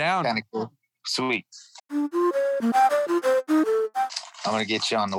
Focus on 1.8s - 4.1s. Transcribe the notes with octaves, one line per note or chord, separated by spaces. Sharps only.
D4
F4
C#5
A#3
G5
D5
F4
C5
D#4
A4
G5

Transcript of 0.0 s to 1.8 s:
down. Kind of cool. Sweet.